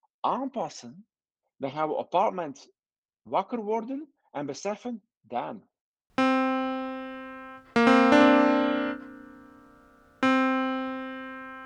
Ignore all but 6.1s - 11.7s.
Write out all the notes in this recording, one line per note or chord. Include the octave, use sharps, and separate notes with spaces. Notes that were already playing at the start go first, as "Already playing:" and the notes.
C4
A#3
C4
D4
C4
C4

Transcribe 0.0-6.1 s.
aanpassen, dan gaan we op een moment wakker worden en beseffen, damn,